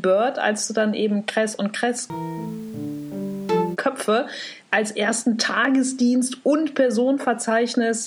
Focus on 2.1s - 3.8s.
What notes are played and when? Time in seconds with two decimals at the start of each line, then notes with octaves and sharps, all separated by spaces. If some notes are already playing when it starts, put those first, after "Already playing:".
Already playing: E3 A#4
2.37 A3
2.74 D3
3.11 G3
3.49 F3 A4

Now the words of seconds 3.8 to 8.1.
Köpfe als ersten Tagesdienst und Personenverzeichnis,